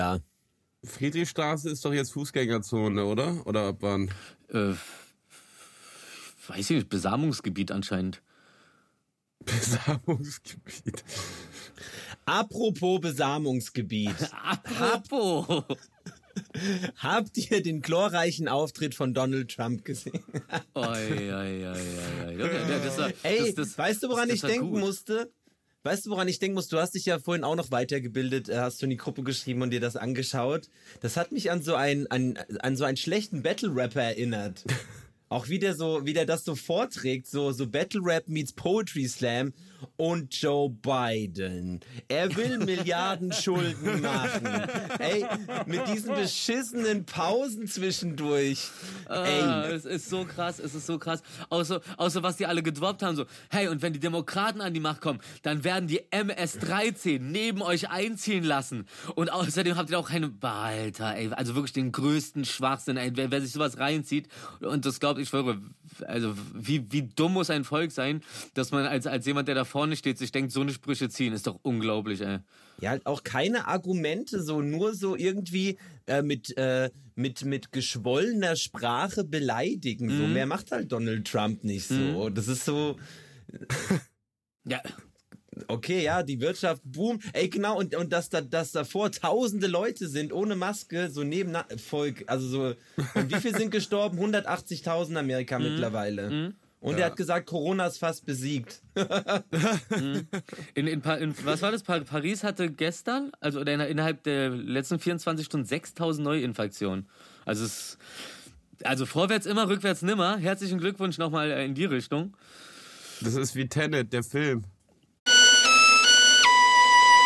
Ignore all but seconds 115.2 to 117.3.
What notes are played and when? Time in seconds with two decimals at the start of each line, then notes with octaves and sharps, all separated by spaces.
115.29 F#6
115.68 E6
116.07 F#6
116.44 B5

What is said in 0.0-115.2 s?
da. Friedrichstraße ist doch jetzt Fußgängerzone, oder? Oder ab wann? Äh, weiß ich nicht, Besamungsgebiet anscheinend. Besamungsgebiet. Apropos Besamungsgebiet. Apropos. Habt ihr den glorreichen Auftritt von Donald Trump gesehen? oi, oi, oi, oi. Ey, das, das, weißt du, woran ich denken gut. musste? Weißt du, woran ich denken muss? Du hast dich ja vorhin auch noch weitergebildet, äh, hast du in die Gruppe geschrieben und dir das angeschaut. Das hat mich an so einen, an, an so einen schlechten Battle-Rapper erinnert. Auch wie der so, wie der das so vorträgt, so, so Battle Rap meets Poetry Slam und Joe Biden. Er will Milliarden Schulden machen. Ey, mit diesen beschissenen Pausen zwischendurch. Ah, Ey. Es ist so krass, es ist so krass. Außer, außer was die alle gedroppt haben, so, hey, und wenn die Demokraten an die Macht kommen, dann werden die MS-13 neben euch einziehen lassen. Und außerdem habt ihr auch keine, Alter, ey, also wirklich den größten Schwachsinn, ey, wer, wer sich sowas reinzieht und das glaubt, ich schwöre, also wie, wie dumm muss ein Volk sein, dass man als, als jemand, der da vorne steht, sich denkt, so eine Sprüche ziehen, ist doch unglaublich, ey. Ja, halt auch keine Argumente, so nur so irgendwie äh, mit, äh, mit, mit geschwollener Sprache beleidigen. Mhm. So mehr macht halt Donald Trump nicht so. Mhm. Das ist so. ja, okay, ja, die Wirtschaft boom. Ey, genau, und, und dass da, dass davor tausende Leute sind ohne Maske, so neben Volk, also so, und wie viel sind gestorben? 180.000 Amerika mhm. mittlerweile. Mhm. Und ja. er hat gesagt, Corona ist fast besiegt. Mhm. in, in, in, was war das? Paris hatte gestern, also oder innerhalb der letzten 24 Stunden 6000 Neuinfektionen. Also es, also vorwärts immer, rückwärts nimmer. Herzlichen Glückwunsch nochmal in die Richtung. Das ist wie Tenet, der Film.